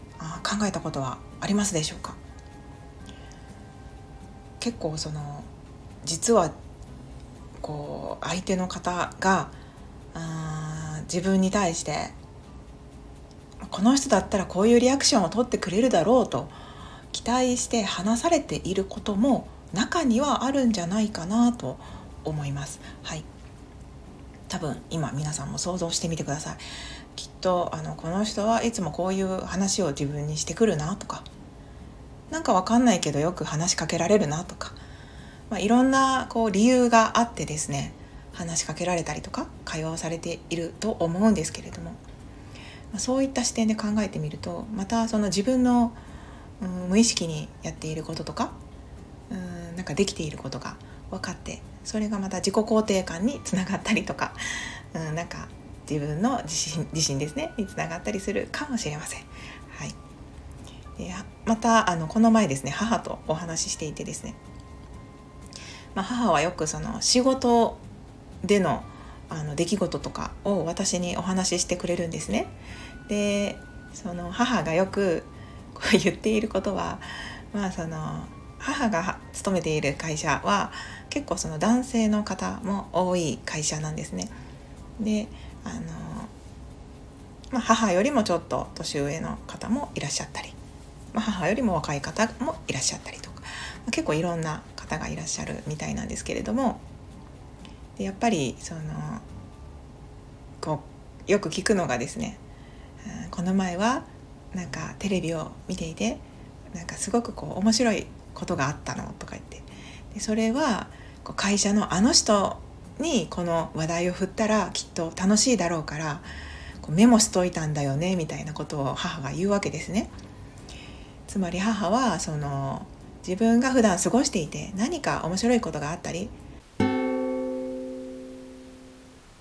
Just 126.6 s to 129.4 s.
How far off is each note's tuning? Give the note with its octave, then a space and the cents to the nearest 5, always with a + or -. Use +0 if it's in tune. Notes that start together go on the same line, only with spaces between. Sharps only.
C4 -20 F#4 +35 A4 +0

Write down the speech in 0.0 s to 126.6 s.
考えたことはありますでしょうか？結構その実はこう相手の方が自分に対してこの人だったらこういうリアクションを取ってくれるだろうと期待して話されていることも中にはあるんじゃないかなと思います。はい。多分今皆さんも想像してみてください。きっとあのこの人はいつもこういう話を自分にしてくるなとか。何かわかんないけどよく話しかけられるなとか、まあ、いろんなこう理由があってですね話しかけられたりとか会話をされていると思うんですけれども、まあ、そういった視点で考えてみるとまたその自分の、うん、無意識にやっていることとかなんかできていることが分かってそれがまた自己肯定感につながったりとか、うん、なんか自分の自信自信ですねにつながったりするかもしれません。はい、でまたあのこの前ですね母とお話ししていてですね、まあ、母はよくその仕事でのあの出来事とかを私にお話ししてくれるんですね。でその母がよくこう言っていることはまあその母が勤めている会社は結構その男性の方も多い会社なんですね。であの、まあ、母よりもちょっと年上の方もいらっしゃったり、まあ、母よりも若い方もいらっしゃったりとか、まあ、結構いろんな方がいらっしゃるみたいなんですけれどもでやっぱりそのこうよく聞くのがですね、この前はなんかテレビを見ていてなんかすごくこう面白いことがあったのとか言ってでそれは会社のあの人にこの話題を振ったらきっと楽しいだろうからこうメモしといたんだよねみたいなことを母が言うわけですね。つまり母はその自分が普段過ごしていて何か面白いことがあったり